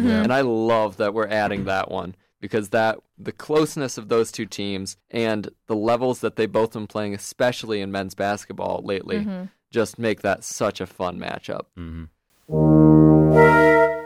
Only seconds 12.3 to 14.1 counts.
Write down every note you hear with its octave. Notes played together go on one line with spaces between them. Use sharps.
D#2 D#3
A#4 E5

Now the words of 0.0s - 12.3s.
Yeah. and I love that we're adding that one because that the closeness of those two teams and the levels that they both been playing, especially in men's basketball lately, Mhm. just make that such a fun matchup. hmm